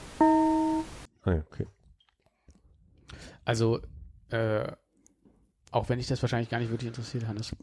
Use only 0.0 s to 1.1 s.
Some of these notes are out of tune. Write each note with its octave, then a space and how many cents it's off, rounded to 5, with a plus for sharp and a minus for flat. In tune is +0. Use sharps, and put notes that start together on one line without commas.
D#4 +40 A#5 -30